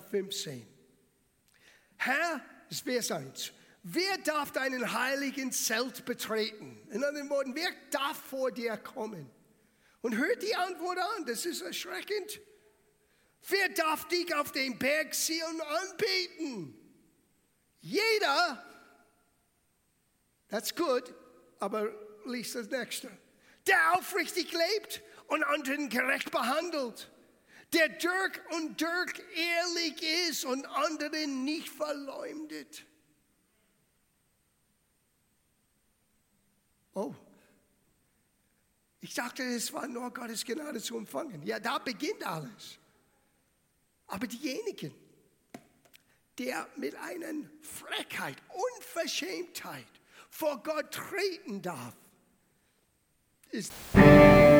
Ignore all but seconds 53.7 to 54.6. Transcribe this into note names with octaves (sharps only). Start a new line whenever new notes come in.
E1 D3 G3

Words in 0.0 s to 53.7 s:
15. Herr, Vers 1. Wer darf deinen heiligen Zelt betreten? In anderen Worten, wer darf vor dir kommen? Und hört die Antwort an, das ist erschreckend. Wer darf dich auf dem Berg Sion anbeten? Jeder. That's good, aber liest das nächste. Der aufrichtig lebt und anderen gerecht behandelt. Der Dirk und Dirk ehrlich ist und anderen nicht verleumdet. Oh, ich dachte, es war nur Gottes Gnade zu empfangen. Ja, da beginnt alles. Aber diejenigen, der mit einer Frechheit, Unverschämtheit vor Gott treten darf, ist